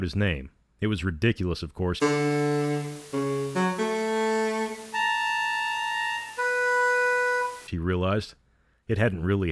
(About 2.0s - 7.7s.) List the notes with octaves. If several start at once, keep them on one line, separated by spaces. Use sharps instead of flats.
D3
C#3
F#3
A3
A5 A#5
B4